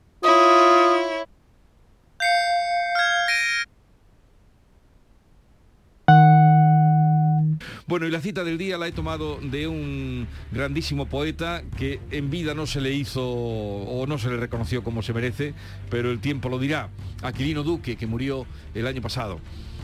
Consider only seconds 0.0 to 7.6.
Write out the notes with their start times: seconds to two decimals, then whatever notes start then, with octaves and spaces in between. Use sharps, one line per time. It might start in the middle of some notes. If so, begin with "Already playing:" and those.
0.23 E4 F4 C#5 D#6
2.20 F5 G6 C7 C#7
2.95 F6 G#6
3.28 A#6 D7 D#7
6.08 D#3 F#5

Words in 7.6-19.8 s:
Bueno, y la cita del día la he tomado de un grandísimo poeta que en vida no se le hizo o no se le reconoció como se merece, pero el tiempo lo dirá. Aquilino Duque, que murió el año pasado